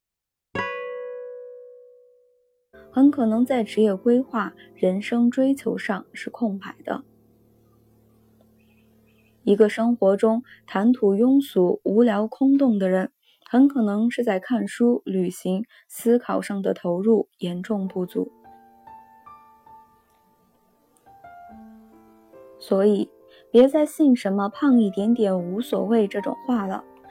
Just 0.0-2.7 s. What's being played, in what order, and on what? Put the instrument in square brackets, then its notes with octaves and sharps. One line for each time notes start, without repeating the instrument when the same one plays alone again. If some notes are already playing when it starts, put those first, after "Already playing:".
[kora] B4 C#5